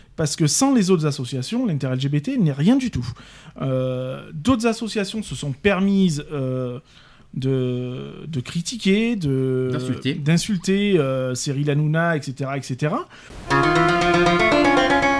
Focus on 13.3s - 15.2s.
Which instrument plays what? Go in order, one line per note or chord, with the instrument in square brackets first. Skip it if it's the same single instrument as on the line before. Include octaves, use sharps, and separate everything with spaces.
[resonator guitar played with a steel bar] C#3 [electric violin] F4
[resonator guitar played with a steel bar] D#3
E3
F3
F3
F3
F3
A3
[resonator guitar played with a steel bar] D4 [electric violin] F4
[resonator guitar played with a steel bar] C#4
C4
C#4
C#4